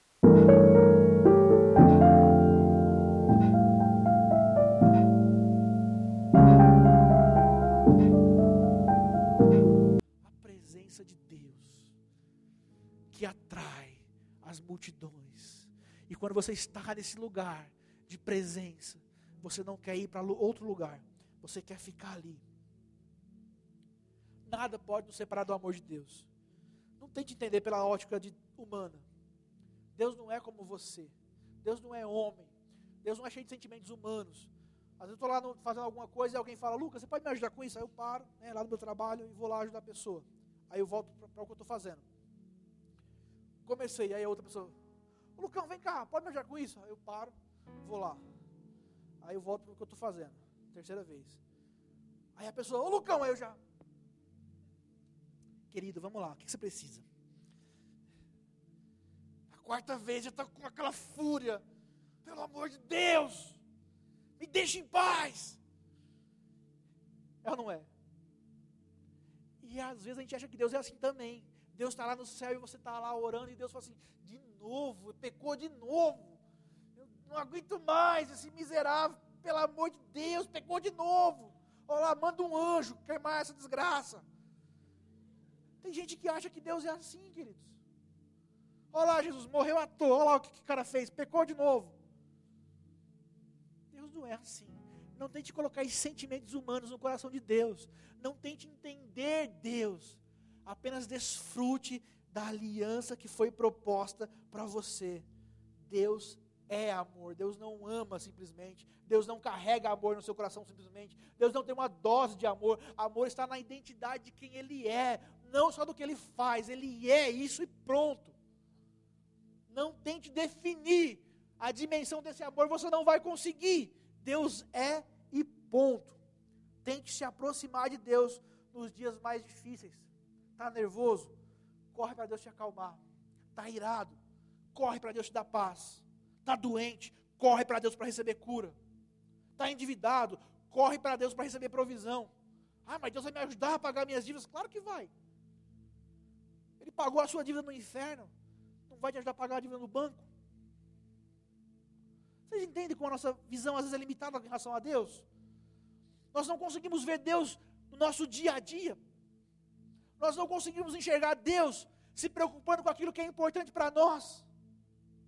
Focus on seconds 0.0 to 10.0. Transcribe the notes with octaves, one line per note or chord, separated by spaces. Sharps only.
G2 E3 A3 A#4
C#5
A#4
G4
A4
F2 D3 F3 A3 G5
F5
A2 G3 G5
F5
G5
F5
E5
D5
A2 G3 F5
C#2 C#3 G3 F5
G5
F5
E5
G5
F5
G2 D3 A3 A4
D5
E5
F5
G5
F5
A2 E3 G3 A#4
G4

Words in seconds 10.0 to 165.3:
A presença de Deus que atrai as multidões. E quando você está nesse lugar de presença, você não quer ir para outro lugar, você quer ficar ali nada pode nos separar do amor de Deus. Não tente entender pela ótica de, humana. Deus não é como você. Deus não é homem. Deus não é cheio de sentimentos humanos. Às vezes eu estou lá fazendo alguma coisa e alguém fala, Lucas, você pode me ajudar com isso? Aí eu paro, né, lá no meu trabalho, e vou lá ajudar a pessoa. Aí eu volto para o que eu estou fazendo. Comecei, aí a outra pessoa, Lucão, vem cá, pode me ajudar com isso? Aí eu paro, vou lá. Aí eu volto para o que eu estou fazendo. Terceira vez. Aí a pessoa, ô Lucão, aí eu já, Querido, vamos lá, o que você precisa? A quarta vez já está com aquela fúria. Pelo amor de Deus, me deixe em paz. É ou não é? E às vezes a gente acha que Deus é assim também. Deus está lá no céu e você está lá orando e Deus fala assim: de novo, pecou de novo. Eu não aguento mais esse miserável, pelo amor de Deus, pecou de novo. Olha lá, manda um anjo queimar essa desgraça. Tem gente que acha que Deus é assim, queridos. Olha lá, Jesus morreu à toa. Olha lá o que, que o cara fez, pecou de novo. Deus não é assim. Não tente colocar sentimentos humanos no coração de Deus. Não tente entender Deus. Apenas desfrute da aliança que foi proposta para você. Deus é amor. Deus não ama simplesmente. Deus não carrega amor no seu coração simplesmente. Deus não tem uma dose de amor. Amor está na identidade de quem Ele é, não só do que Ele faz. Ele é isso e pronto. Não tente definir a dimensão desse amor, você não vai conseguir. Deus é e ponto. Tente se aproximar de Deus nos dias mais difíceis. Está nervoso? Corre para Deus te acalmar. Está irado? Corre para Deus te dar paz Está doente, corre para Deus para receber cura. Está endividado, corre para Deus para receber provisão. Ah, mas Deus vai me ajudar a pagar minhas dívidas? Claro que vai. Ele pagou a sua dívida no inferno. Não vai te ajudar a pagar a dívida no banco? Vocês entendem como a nossa visão às vezes é limitada em relação a Deus? Nós não conseguimos ver Deus no nosso dia a dia. Nós não conseguimos enxergar Deus se preocupando com aquilo que é importante para nós.